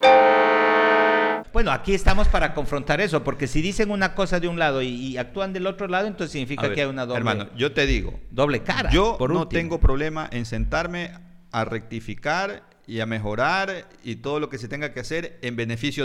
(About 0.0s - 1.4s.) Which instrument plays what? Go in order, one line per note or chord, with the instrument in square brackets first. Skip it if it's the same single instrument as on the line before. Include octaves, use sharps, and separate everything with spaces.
[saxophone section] E2 G#2 A3 [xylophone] C5 G5